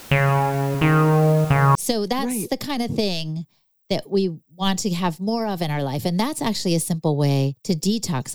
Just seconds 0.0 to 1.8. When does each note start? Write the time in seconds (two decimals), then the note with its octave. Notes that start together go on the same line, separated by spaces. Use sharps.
0.11 C#3
0.81 D#3
1.50 C#3